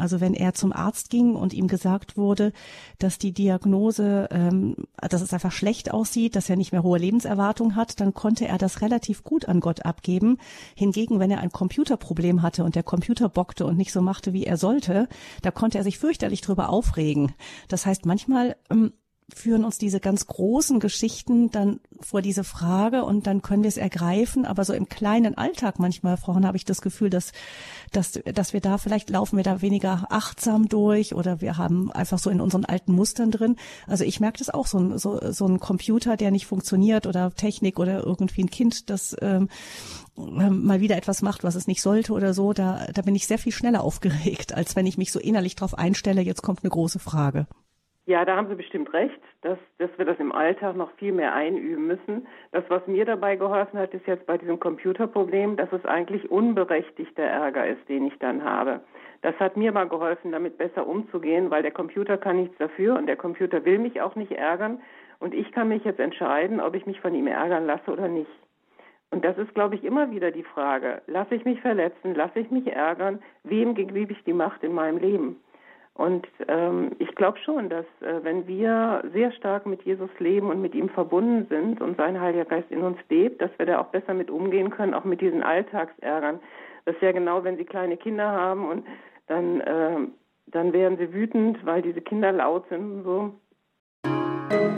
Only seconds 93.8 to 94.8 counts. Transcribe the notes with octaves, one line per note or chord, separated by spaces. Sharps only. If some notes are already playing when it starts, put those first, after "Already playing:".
C#3 D#4 F4
G2 E3 G#3 F#4 G#4 D#5 B6